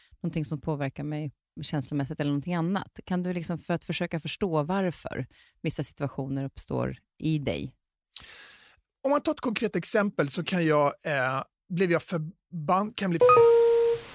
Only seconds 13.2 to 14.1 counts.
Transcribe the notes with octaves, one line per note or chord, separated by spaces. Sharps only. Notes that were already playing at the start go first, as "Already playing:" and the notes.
B4
D#6
A#4